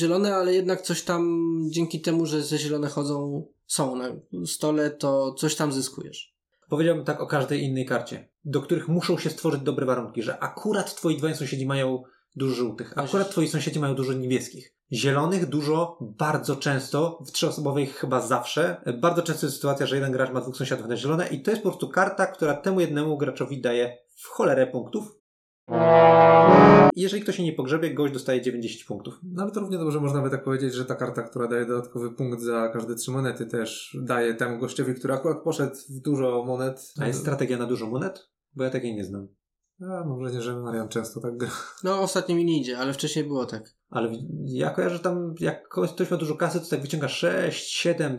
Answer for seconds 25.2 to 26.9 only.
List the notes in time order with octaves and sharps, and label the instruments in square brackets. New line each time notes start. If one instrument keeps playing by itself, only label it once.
[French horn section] A#2 E3
[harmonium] D3 F#3 G#3